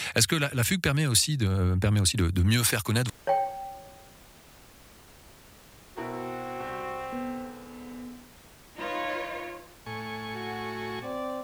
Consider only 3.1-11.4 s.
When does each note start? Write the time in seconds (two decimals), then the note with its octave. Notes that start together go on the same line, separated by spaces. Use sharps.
3.27 C#5 G5
5.97 B2 C4 E4 F#4 A#4
6.60 C2
7.13 G#2 D3 B3
8.76 D#4 F4 B4 C#5
9.86 A2 G#5 C#6
10.35 F#4
11.03 C4 D5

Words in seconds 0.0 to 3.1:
Est-ce que la, la fugue permet aussi, de, permet aussi de, de mieux faire connaître